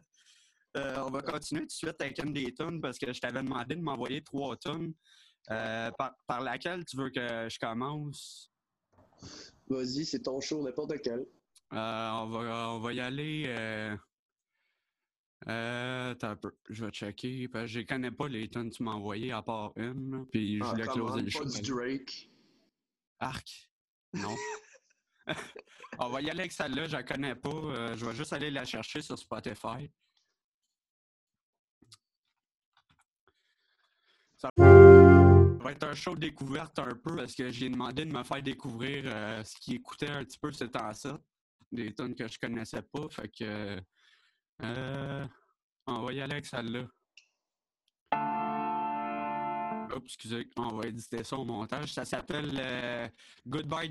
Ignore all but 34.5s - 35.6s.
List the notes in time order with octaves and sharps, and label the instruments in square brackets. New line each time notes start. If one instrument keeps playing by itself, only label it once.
[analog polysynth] F#2 C#3 G4 [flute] F4